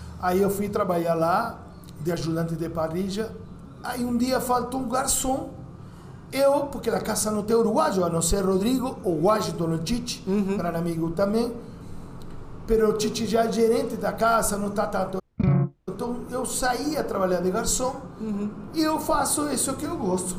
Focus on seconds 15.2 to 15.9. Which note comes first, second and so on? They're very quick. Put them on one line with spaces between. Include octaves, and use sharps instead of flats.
A3 F#3 C#3 F3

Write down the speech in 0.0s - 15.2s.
Aí eu fui trabalhar lá, de ajudante de parrilla. Aí um dia faltou um garçom. Eu, porque a casa não tem uruguaio, a não ser Rodrigo, ou Washington, o Chichi, uh -huh. grande amigo também pero o Titi já é gerente da casa, não está tanto.